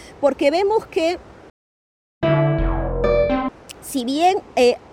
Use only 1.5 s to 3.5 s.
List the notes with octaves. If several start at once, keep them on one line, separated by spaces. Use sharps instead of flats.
D3 E4
F1
D5
C4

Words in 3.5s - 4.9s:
si bien eh,